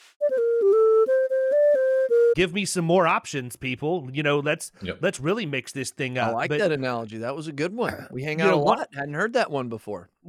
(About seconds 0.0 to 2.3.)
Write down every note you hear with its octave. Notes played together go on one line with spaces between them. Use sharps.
D5
C5
A#4
G4
A4
C5
C5
D5
C5
A#4